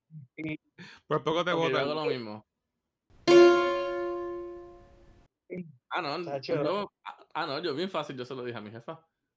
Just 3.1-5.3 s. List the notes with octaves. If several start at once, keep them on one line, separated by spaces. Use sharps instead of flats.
F4 C#5